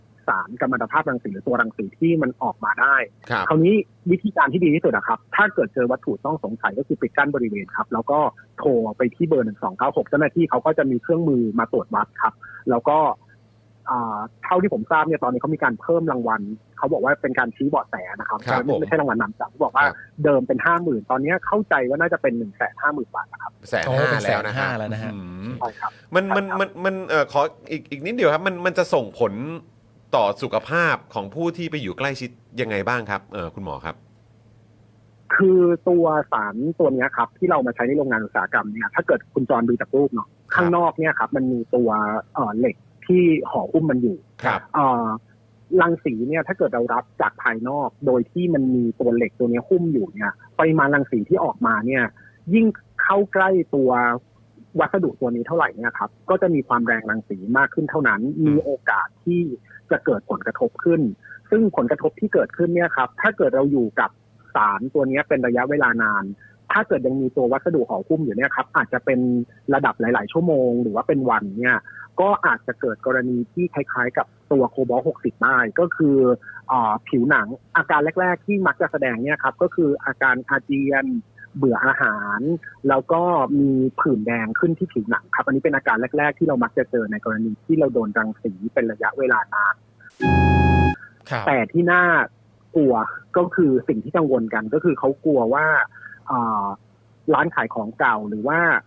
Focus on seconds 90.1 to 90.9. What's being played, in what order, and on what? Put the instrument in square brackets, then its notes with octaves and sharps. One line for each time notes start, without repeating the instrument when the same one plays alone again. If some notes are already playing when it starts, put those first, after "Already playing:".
[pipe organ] E2 C3 D#3 F#3 G#5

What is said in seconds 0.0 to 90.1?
สารกัมมันตภาพรังสีหรือตัวรังสีที่มันออกมาได้ครับคราวนี้วิธีการที่ดีที่สุดอะครับ ถ้าเกิดเจอวัตถุต้องสงสัยก็คือปิดกั้นบริเวณครับ แล้วก็โทรไปที่เบอร์หนึ่งสองเก้าหกเจ้าหน้าที่เขาก็จะมีเครื่องมือมาตรวจวัดครับแล้วก็อ่าเท่าที่ผมทราบเนี่ยตอนนี้เขามีการเพิ่มรางวัลเขาบอกว่าเป็นการชี้เบาะแสนะครับครับผมไม่ใช่รางวัลนำจับเขาบอกว่าครับเดิมเป็นห้าหมื่นตอนนี้เข้าใจว่าน่าจะเป็นหนึ่งแสนห้าหมื่นบาทนะครับแสนโอ้ห้าเป็นแล้วนะแสนห้าแล้วนะฮะอืมใช่ครับมันมันครับมันมันเอ่อขออีกอีกนิดเดียวครับ มันมันจะส่งผลต่อสุขภาพของผู้ที่ไปอยู่ใกล้ชิดยังไงบ้างครับเออคุณหมอครับคือตัวสารตัวเนี้ยครับ ที่เรามาใช้ในโรงงานอุตสาหกรรมเนี่ยถ้าเกิดคุณจรดูจากรูปเนาะข้างนอกเนี่ยครับ มันมีตัวเอ่อเหล็กที่ห่อหุ้มมันอยู่ครับเอ่อรังสีเนี่ยถ้าเกิดเรารับจากภายนอก โดยที่มันมีตัวเหล็กตัวเนี้ยหุ้มอยู่เนี่ยปริมาณรังสีที่ออกมาเนี่ยยิ่งเข้าใกล้ตัววัสดุตัวนี้เท่าไหร่เนี่ยครับ ก็จะมีความแรงรังสีมากขึ้นเท่านั้น มีโอกาสที่จะเกิดผลกระทบขึ้นซึ่งผลกระทบที่เกิดขึ้นเนี่ยครับ ถ้าเกิดเราอยู่กับสารตัวนี้เป็นระยะเวลานานถ้าเกิดยังมีตัววัสดุห่อหุ้มอยู่เนี่ยครับ อาจจะเป็นระดับหลาย ๆ ชั่วโมง หรือว่าเป็นวันเนี่ย ก็อาจจะเกิดกรณีที่คล้ายๆ กับตัวโคบอล60ได้ก็คือ อผิวหนังอาการแรก ๆ ที่มักจะแสดงเนี่ยครับ ก็คืออาการอาเจียนเบื่ออาหารแล้วก็มีผื่นแดงขึ้นที่ผิวหนังครับอันนี้เป็นอาการแรก ๆ ที่เรามักจะเจอในกรณีที่เราโดนรังสีเป็นระยะเวลานาน